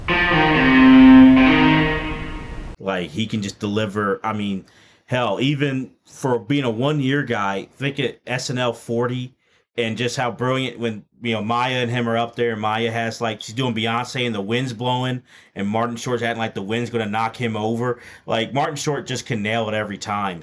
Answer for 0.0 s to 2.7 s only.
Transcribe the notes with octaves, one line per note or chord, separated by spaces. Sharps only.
F3
D#3
C3
C3
D#3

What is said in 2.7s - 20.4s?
Like he can just deliver. I mean, hell, even for being a one year guy, think at SNL forty and just how brilliant when you know Maya and him are up there. Maya has like she's doing Beyonce and the wind's blowing, and Martin Short's acting like the wind's going to knock him over. Like Martin Short just can nail it every time.